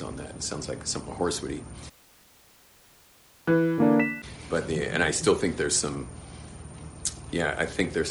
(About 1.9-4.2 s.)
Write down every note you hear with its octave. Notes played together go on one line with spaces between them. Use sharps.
E3 F#6
D3 A#3 D4
B6 E7